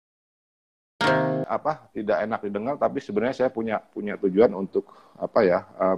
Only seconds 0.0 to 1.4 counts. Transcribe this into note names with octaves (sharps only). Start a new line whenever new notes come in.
C3 D#3 A#3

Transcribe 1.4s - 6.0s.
apa tidak enak didengar tapi sebenarnya saya punya punya tujuan untuk apa ya eh,